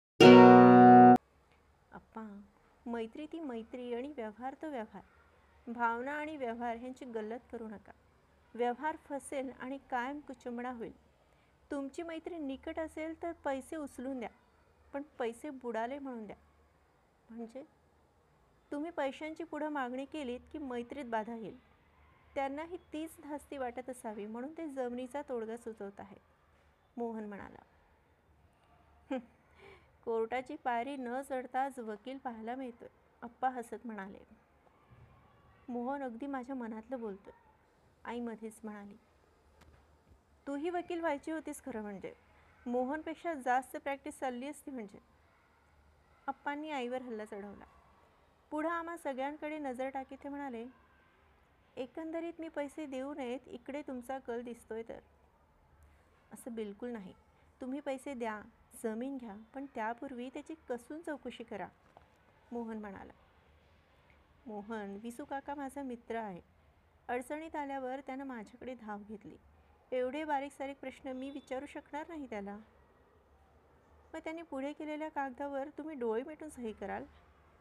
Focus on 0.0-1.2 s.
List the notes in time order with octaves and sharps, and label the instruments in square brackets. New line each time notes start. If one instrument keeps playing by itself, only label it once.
[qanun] B2 F#3 B3 A#4